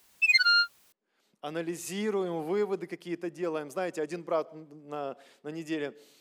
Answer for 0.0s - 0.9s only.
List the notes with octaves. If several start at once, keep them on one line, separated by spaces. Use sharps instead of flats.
E7
D#7
C7
F#6
F6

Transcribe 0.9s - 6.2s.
Анализируем, выводы какие-то делаем. Знаете, один брат на, на неделе